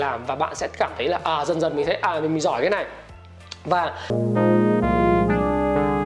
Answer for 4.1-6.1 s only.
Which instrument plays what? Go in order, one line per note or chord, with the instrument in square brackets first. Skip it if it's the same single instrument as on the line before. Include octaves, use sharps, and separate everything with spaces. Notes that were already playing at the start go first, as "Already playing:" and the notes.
Already playing: [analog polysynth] A#2 G#3
[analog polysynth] F3 [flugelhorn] D#4
[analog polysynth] C2 [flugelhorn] F4
[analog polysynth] D4 [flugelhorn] G#4
[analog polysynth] D3